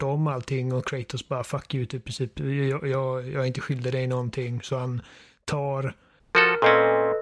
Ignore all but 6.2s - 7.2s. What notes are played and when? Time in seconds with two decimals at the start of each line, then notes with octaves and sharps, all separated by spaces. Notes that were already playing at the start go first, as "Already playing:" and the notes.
6.35 F3 F#4 A4 A#4
6.62 A#2 C4 C#4 A4 B4 D#5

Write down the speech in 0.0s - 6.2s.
om allting och Kratos bara fuck you typ i princip. Jag, jag, jag är inte skyldig dig någonting. Så han tar